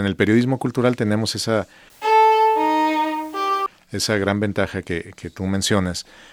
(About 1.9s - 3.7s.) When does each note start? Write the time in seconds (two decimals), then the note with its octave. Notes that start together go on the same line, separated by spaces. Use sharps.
2.02 A4
2.56 D#4
3.34 G4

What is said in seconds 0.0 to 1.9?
En el periodismo cultural tenemos esa,